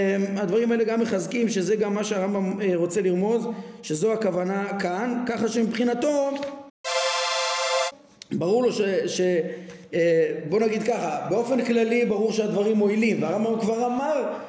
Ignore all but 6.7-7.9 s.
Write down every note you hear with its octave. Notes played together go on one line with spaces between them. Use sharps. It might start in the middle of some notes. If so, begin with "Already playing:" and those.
C5 E5 F5 A5 C6 D6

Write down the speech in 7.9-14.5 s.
ברור לו ש... ש אה, בוא נגיד ככה באופן כללי ברור שהדברים מועילים והרמב"ם כבר אמר